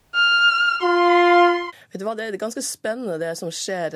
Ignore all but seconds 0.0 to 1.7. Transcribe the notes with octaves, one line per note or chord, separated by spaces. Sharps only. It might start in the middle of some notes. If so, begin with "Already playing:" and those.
F6
F4 C6